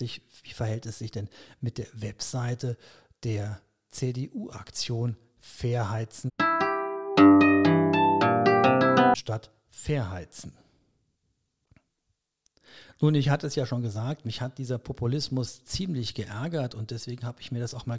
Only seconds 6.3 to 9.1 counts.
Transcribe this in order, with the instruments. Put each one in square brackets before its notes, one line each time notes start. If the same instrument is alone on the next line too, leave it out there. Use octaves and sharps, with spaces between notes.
[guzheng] E4
G4
G2
D#5
E3
A5
A#2
G4
C3
E4
B3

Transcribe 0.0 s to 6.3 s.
sich, wie verhält es sich denn mit der Webseite der CDU-Aktion Fairheizen